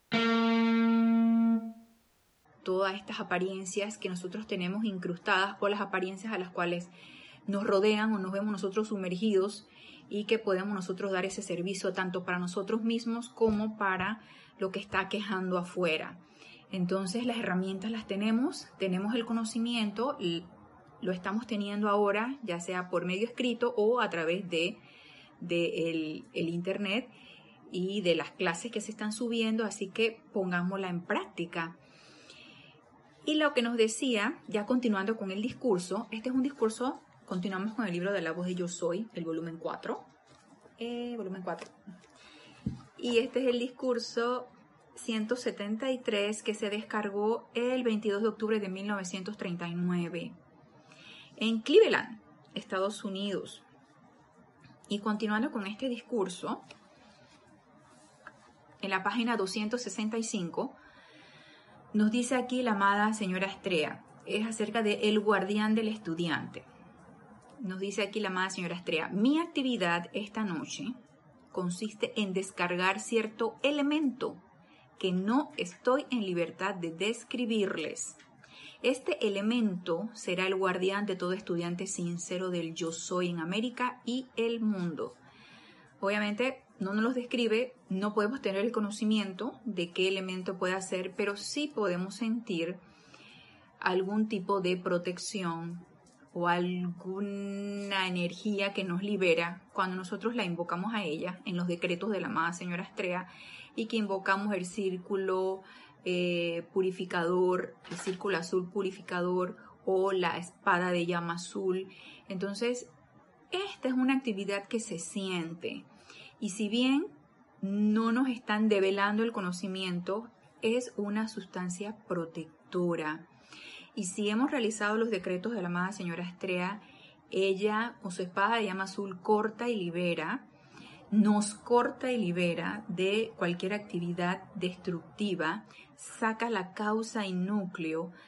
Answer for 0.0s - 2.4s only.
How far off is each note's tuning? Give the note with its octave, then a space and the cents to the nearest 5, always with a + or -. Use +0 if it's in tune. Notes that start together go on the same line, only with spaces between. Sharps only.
A#3 -35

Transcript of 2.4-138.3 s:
todas estas apariencias que nosotros tenemos incrustadas por las apariencias a las cuales nos rodean o nos vemos nosotros sumergidos y que podemos nosotros dar ese servicio tanto para nosotros mismos como para lo que está quejando afuera. Entonces las herramientas las tenemos, tenemos el conocimiento, lo estamos teniendo ahora, ya sea por medio escrito o a través de, el, internet y de las clases que se están subiendo, así que pongámosla en práctica. Y lo que nos decía, ya continuando con el discurso, este es un discurso, continuamos con el libro de la voz de Yo Soy, el volumen 4. Eh, volumen 4. Y este es el discurso 173 que se descargó el 22 de octubre de 1939 en Cleveland, Estados Unidos. Y continuando con este discurso, en la página 265, nos dice aquí la amada señora Estrella, es acerca de el guardián del estudiante. Nos dice aquí la amada señora Estrella, mi actividad esta noche consiste en descargar cierto elemento que no estoy en libertad de describirles este elemento será el guardián de todo estudiante sincero del yo soy en América y el mundo. Obviamente no nos los describe, no podemos tener el conocimiento de qué elemento puede ser, pero sí podemos sentir algún tipo de protección o alguna energía que nos libera cuando nosotros la invocamos a ella en los decretos de la amada señora Estrella y que invocamos el círculo eh, purificador, el círculo azul purificador o la espada de llama azul. Entonces, esta es una actividad que se siente. Y si bien no nos están develando el conocimiento, es una sustancia protectora. Y si hemos realizado los decretos de la amada señora Estrella, ella con su espada de llama azul corta y libera nos corta y libera de cualquier actividad destructiva, saca la causa y núcleo